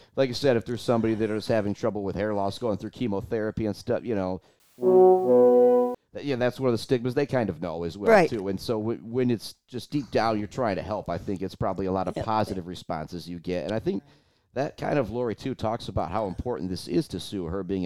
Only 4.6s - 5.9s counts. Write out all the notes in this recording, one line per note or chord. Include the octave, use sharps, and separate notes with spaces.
B2 F#3 F#4
B2 B3 B4